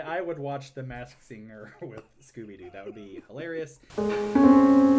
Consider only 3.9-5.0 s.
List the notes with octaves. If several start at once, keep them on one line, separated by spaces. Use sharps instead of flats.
G#3
C#4
C4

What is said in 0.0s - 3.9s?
I would watch The Masked Singer with Scooby Doo. That would be hilarious.